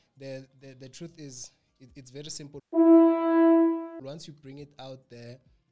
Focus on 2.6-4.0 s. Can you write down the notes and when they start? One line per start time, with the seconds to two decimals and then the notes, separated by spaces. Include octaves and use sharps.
2.75 E4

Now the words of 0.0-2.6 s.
the, the the truth is it, it's very simple.